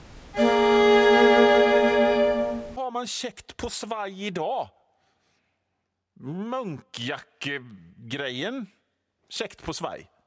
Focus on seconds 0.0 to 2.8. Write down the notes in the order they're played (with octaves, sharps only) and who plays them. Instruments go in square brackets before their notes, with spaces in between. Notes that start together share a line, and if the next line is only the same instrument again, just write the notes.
[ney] A#3 [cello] G#4 [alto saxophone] D5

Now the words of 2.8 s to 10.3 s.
har man käckt på svaj idag? Munkjackegrejen? Käckt på svaj?